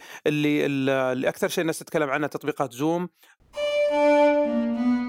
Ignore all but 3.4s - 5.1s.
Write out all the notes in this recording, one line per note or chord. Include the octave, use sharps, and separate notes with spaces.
D5
D4
A#3
B3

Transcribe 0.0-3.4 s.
اللي اللي أكثر شيء الناس تتكلم عنه تطبيقات زوم